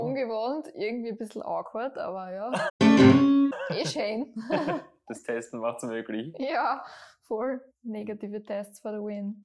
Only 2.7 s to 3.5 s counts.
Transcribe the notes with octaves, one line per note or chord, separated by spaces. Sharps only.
A3 C#4 D5
A2 C3 G3 C4
C#4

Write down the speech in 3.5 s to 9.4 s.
eh schön. Das Testen macht es möglich. ja, voll negative Tests for the win.